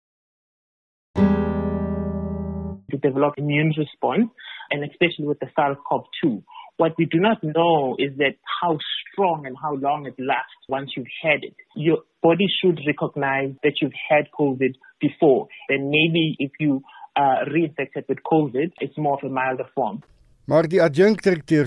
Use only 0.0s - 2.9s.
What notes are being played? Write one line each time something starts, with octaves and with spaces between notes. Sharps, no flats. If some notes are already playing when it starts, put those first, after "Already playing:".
E2 G3 G#3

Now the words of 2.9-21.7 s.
to develop immune response, and especially with the SARS-CoV-2. What we do not know is that how strong and how long it lasts once you've had it. Your body should recognize that you've had COVID before. Then maybe if you uh, reinfected with COVID, it's more of a milder form. Maar die adjunkdirekteur